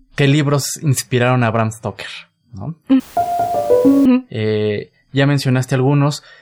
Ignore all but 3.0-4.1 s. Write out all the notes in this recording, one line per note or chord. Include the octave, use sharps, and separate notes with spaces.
F5
F5
D5
B4
C#4